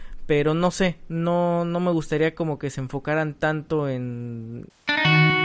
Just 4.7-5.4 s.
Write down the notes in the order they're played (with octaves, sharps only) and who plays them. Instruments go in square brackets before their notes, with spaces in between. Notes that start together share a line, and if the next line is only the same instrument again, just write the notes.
[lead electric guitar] D4
D#4
[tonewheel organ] D#3 [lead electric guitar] F#4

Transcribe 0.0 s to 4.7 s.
pero no sé, no, no me gustaría como que se enfocaran tanto en...